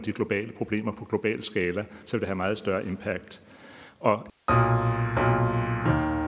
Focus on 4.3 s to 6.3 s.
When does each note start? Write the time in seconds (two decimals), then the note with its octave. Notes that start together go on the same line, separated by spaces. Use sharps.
4.48 B1 A#2 D#6
5.17 B1 A#2
5.85 D#2 D#3